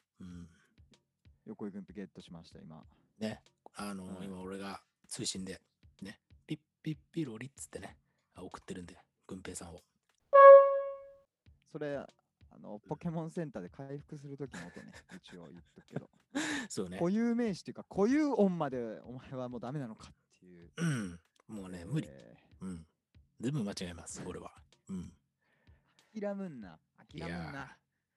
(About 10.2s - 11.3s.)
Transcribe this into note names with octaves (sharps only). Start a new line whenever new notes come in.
C#5